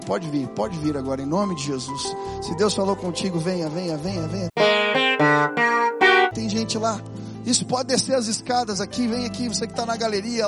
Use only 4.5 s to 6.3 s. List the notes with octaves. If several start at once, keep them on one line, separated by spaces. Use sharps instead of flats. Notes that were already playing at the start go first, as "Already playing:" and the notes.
G#3 A#3
C4
D3
A#3
A#3 F#4 G4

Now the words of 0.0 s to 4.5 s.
pode vir, pode vir agora em nome de Jesus. Se Deus falou contigo, venha, venha, venha, venha.